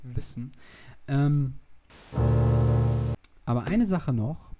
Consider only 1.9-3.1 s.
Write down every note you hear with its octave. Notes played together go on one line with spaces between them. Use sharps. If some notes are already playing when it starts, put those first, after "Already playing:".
D2 A#2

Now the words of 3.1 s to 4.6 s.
aber eine Sache noch.